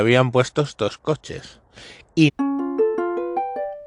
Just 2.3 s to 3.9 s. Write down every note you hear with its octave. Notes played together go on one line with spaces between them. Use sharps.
C#4
F4
A4
F4
B4
G5
D5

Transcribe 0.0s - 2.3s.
habían puesto estos coches. Y